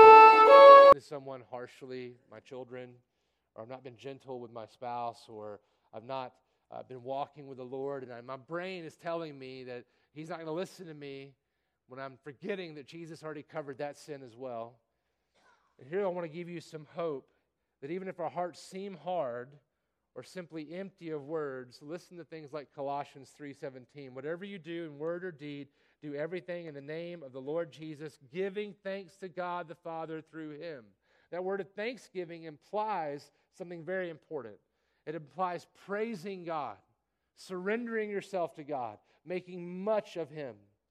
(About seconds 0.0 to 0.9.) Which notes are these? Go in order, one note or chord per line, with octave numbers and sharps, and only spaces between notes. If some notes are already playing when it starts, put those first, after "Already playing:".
Already playing: A4
C#5